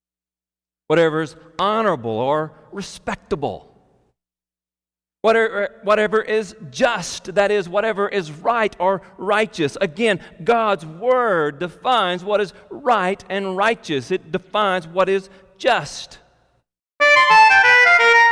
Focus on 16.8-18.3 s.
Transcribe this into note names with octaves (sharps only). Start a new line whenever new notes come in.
D5
C6
A5
G5
B4
F5
A#4
A#5